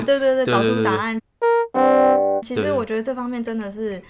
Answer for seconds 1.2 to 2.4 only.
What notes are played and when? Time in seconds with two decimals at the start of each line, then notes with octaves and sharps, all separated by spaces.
1.42 A#4
1.75 G2 C4 F#5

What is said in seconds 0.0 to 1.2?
对对对，找出答案。